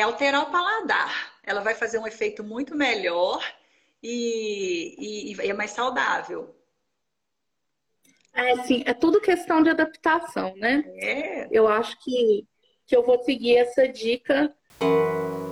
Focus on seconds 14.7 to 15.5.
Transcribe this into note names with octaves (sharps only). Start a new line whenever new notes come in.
F#2 E3 B4 F#5 C6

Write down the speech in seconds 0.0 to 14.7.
alterar o paladar. Ela vai fazer um efeito muito melhor e, e, e é mais saudável. É, sim, é tudo questão de adaptação, né? É. Eu acho que, que eu vou seguir essa dica